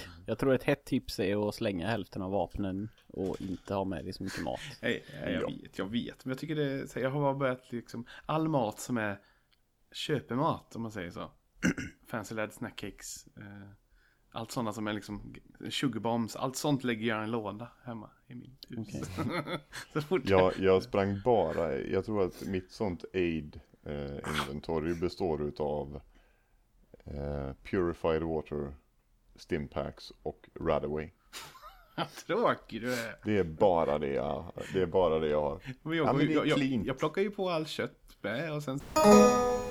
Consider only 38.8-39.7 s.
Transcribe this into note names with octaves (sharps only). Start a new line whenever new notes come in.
D#4
G#3
B3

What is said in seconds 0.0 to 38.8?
jag tror ett hett tips är att slänga hälften av vapnen och inte ha med dig så mycket mat. Nej, jag ja. vet, jag vet. Men jag tycker det, jag har bara börjat liksom, all mat som är köpemat om man säger så. Fancy Lad snackcakes. Eh, allt sådana som är liksom sugarbombs, allt sånt lägger jag i en låda hemma i min hus. Okay. jag, jag sprang bara, jag tror att mitt sånt aid eh, inventory består utav eh, Purified Water, Stimpaks och Radaway. Tråkig du är. Det är bara det jag, det är bara det jag har. Men jag, ja, men jag, jag, jag, plockar ju på all kött med och sen